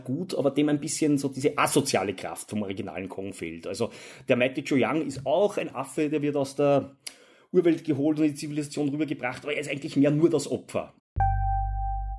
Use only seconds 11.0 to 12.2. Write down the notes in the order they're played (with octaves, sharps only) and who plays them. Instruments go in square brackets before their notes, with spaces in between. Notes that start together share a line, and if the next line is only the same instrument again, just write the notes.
[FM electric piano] G1 G5